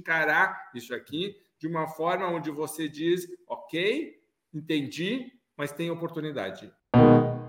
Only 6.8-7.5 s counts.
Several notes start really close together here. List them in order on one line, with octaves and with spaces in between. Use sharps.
B2 D#3 G#3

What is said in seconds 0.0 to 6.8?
encarar isso aqui de uma forma onde você diz, ok, entendi, mas tem oportunidade.